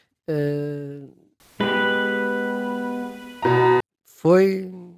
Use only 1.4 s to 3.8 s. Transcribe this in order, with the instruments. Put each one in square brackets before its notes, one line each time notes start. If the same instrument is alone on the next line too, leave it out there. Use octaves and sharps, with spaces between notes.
[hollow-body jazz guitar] G#3 B3 G4 [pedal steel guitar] B4
[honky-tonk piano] B2 A#5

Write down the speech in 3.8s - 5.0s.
foi